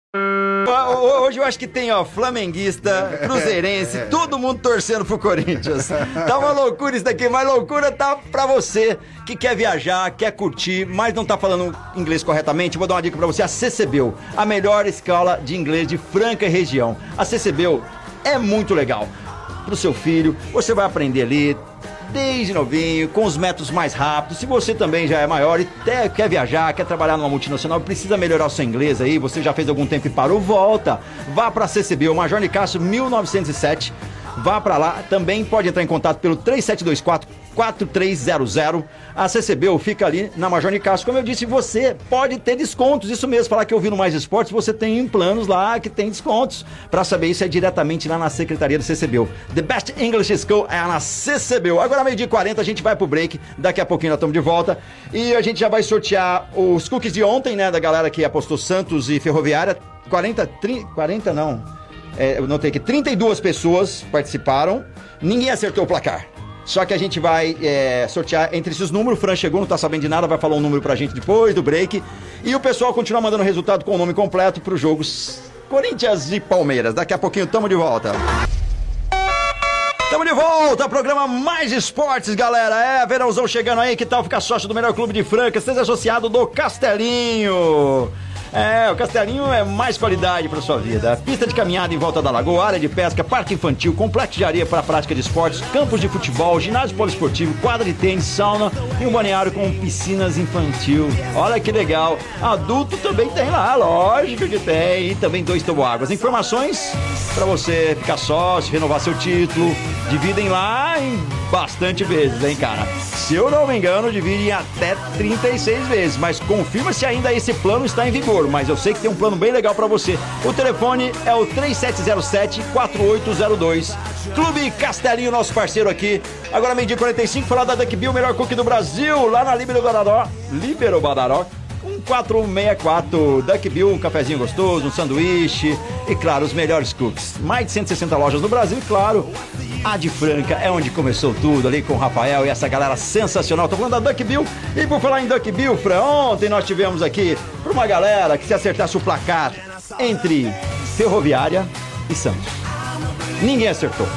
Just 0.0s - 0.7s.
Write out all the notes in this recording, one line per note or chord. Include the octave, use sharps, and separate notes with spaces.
G3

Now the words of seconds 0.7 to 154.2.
Ó, Hoje eu acho que tem, ó, flamenguista, cruzeirense, todo mundo torcendo pro Corinthians. Tá uma loucura isso daqui, mas loucura tá pra você que quer viajar, quer curtir, mas não tá falando inglês corretamente. Vou dar uma dica pra você, a CCBEL, a melhor escola de inglês de Franca e região. A CCBEL é muito legal. Pro seu filho, você vai aprender ali, desde novinho, com os métodos mais rápidos. Se você também já é maior e até quer viajar, quer trabalhar numa multinacional, precisa melhorar o seu inglês aí, você já fez algum tempo e parou, volta. Vá para a CCB, o Major Nicasso 1907. Vá para lá, também pode entrar em contato pelo 3724 4300. A CCB fica ali na Major Nicasso. Como eu disse, você pode ter descontos. Isso mesmo, falar que eu vi no Mais Esportes, você tem planos lá que tem descontos. Para saber isso é diretamente lá na Secretaria do CCB. The Best English School é na CCB. Agora, meio-dia 40, a gente vai pro break. Daqui a pouquinho nós estamos de volta. E a gente já vai sortear os cookies de ontem, né? Da galera que apostou Santos e Ferroviária. 40, 30, 40 não. É, eu notei que 32 pessoas participaram. Ninguém acertou o placar. Só que a gente vai é, sortear entre esses números. O Fran chegou, não tá sabendo de nada, vai falar um número pra gente depois do break. E o pessoal continua mandando resultado com o nome completo pro jogo Corinthians e Palmeiras. Daqui a pouquinho tamo de volta. Tamo de volta, programa Mais Esportes, galera. É, verãozão chegando aí, que tal ficar sócio do melhor clube de Franca? Seja associado do Castelinho. É, o Castelinho é mais qualidade para sua vida. Pista de caminhada em volta da lagoa, área de pesca, parque infantil, complexo de areia para prática de esportes, campos de futebol, ginásio poliesportivo, quadra de tênis, sauna e um balneário com piscinas infantil. Olha que legal. Adulto também tem lá, lógico que tem. E também dois toboáguas. Informações para você ficar sócio, renovar seu título. Dividem lá em bastante vezes, hein, cara? Se eu não me engano, divide em até 36 vezes, mas confirma se ainda esse plano está em vigor. Mas eu sei que tem um plano bem legal para você. O telefone é o 3707-4802. Clube Castelinho, nosso parceiro aqui. Agora, meio-dia 45, falar da Duck Bill, melhor cookie do Brasil, lá na Libero Badaró. Libero Badaró. 464 Duck Bill, um cafezinho gostoso, um sanduíche e, claro, os melhores cookies. Mais de 160 lojas no Brasil e, claro, a de Franca é onde começou tudo ali com o Rafael e essa galera sensacional. Tô falando da Duck Bill. E por falar em Duck Bill, Fran, ontem nós tivemos aqui para uma galera que se acertasse o placar entre Ferroviária e Santos. Ninguém acertou.